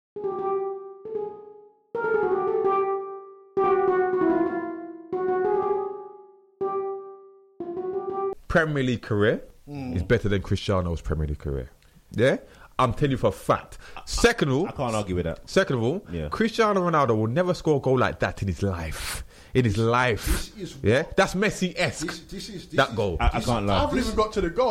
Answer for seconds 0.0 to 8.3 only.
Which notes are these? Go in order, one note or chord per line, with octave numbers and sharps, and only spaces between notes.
G#4
G4
F#4
G4
A4
G#4
A#4
A4
G#4
F#4
G4
A4
G4
G4
F#4
F#4
F#4
E4
F4
F4
F#4
F#4
G#4
G4
G#4
G4
F4
F#4
G4
G4